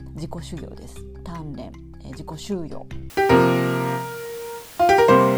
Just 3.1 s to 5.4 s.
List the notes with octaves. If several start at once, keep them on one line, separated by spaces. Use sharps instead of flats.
G4
C3 F3 A#3 A#4
F4
G4
A#4
C3 G3 A#3 C5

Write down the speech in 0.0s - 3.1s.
自己修行です。鍛錬。自己修養